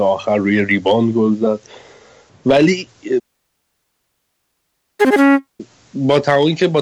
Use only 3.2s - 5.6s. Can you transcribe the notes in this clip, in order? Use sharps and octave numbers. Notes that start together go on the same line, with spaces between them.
G#4
C4
G#4
C#4